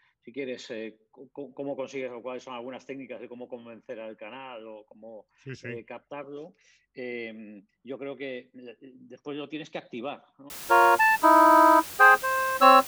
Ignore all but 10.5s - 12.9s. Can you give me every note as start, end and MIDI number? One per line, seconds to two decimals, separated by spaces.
10.70 10.95 65
10.70 10.95 70
10.70 10.95 73
10.99 11.15 81
11.23 11.79 63
11.23 11.79 64
11.99 12.14 68
11.99 12.14 72
11.99 12.14 79
12.23 12.57 72
12.61 12.79 60
12.61 12.79 73
12.61 12.79 88